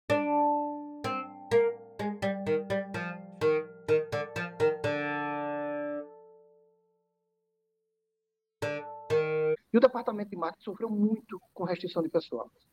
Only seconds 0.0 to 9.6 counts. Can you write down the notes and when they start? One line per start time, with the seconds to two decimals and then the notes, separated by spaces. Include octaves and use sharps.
0.10 D4
1.04 C4
1.51 A#3
1.99 G#3
2.22 G3
2.47 D#3
2.70 G3
2.94 F3
3.41 D#3
3.89 D#3
4.12 D3
4.36 F3
4.60 D#3
4.84 D3
8.62 D3
9.10 D#3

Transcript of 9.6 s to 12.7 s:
E o departamento de marketing sofreu muito com restrição de pessoal.